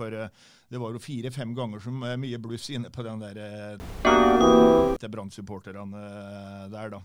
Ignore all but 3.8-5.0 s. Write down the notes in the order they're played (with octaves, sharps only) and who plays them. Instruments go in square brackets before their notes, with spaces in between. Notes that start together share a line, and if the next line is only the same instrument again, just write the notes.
[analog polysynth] A#3 F#4 [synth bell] B3 D#6 [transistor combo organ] D4 G4 D5
[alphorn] E3 [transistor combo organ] C4 G4 [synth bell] D#6